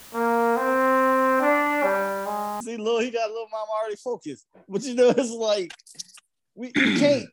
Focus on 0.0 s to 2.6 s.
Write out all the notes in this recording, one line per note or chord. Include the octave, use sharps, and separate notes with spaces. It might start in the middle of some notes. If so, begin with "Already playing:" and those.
A#3
C4
D4
G3
G#3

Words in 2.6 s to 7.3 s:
See, little, he got little mama already focused. But you know, it's like we you can't.